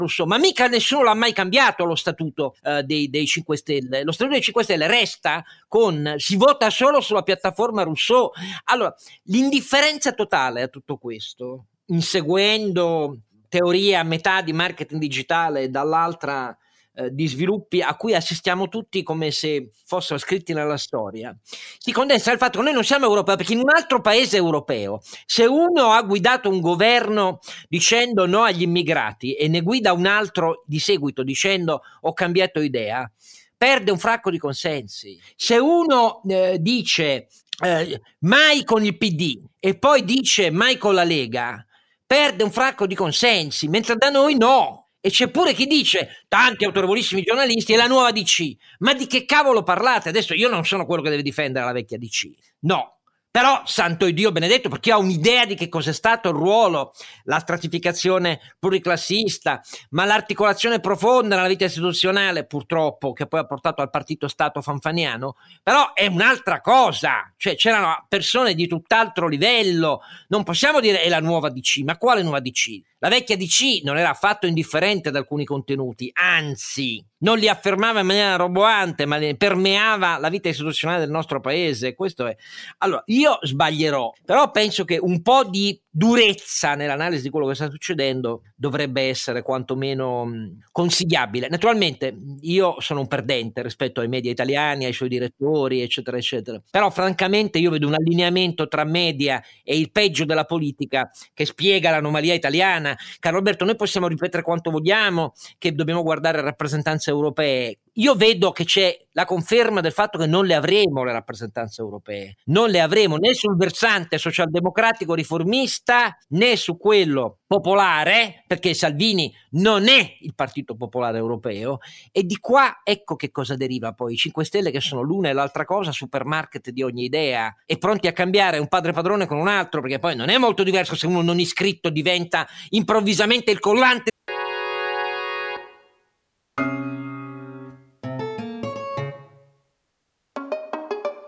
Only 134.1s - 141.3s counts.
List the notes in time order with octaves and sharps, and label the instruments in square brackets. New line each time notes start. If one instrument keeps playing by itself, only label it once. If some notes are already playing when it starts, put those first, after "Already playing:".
[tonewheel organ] F#4 G#4 B4 C#5 G#5 A#5
[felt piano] C3 C#4 E5 D#6 F6 C7
[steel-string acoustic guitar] C3
A4
A#3
C#5
C#5
C#3
[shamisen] C#4
D#5
D#4
G#4
D5